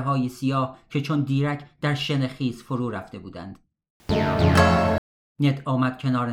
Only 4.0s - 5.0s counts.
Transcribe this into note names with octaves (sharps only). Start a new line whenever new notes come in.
F#2 D3 A3 D#4
F2 A#2 C#3 F3
A3 D#4 A4 C#5 F5